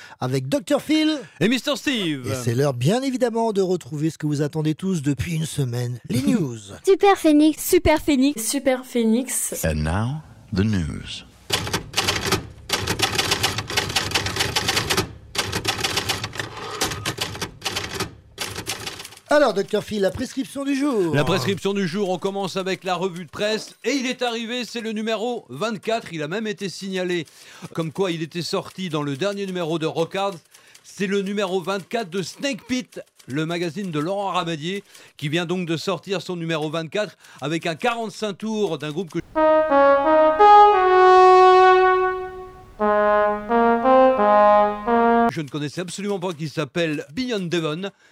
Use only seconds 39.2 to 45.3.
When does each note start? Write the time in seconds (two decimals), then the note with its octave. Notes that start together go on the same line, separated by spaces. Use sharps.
39.36 D#4
39.70 C#4
40.05 D#4
40.39 G#4
40.74 F#4
42.81 G#3
43.50 A#3
43.84 C4
44.19 G#3
44.87 A#3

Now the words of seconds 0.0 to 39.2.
avec Dr Phil et Mr Steve. Et c'est l'heure bien évidemment de retrouver ce que vous attendez tous depuis une semaine, les news. Super Phoenix. Super Phoenix. Super Phoenix. And now, the news. Alors Dr Phil, la prescription du jour. La prescription du jour, on commence avec la revue de presse et il est arrivé, c'est le numéro 24, il a même été signalé comme quoi il était sorti dans le dernier numéro de Rockard. C'est le numéro 24 de Snake Pit le magazine de Laurent Ramadier, qui vient donc de sortir son numéro 24 avec un 45 tours d'un groupe que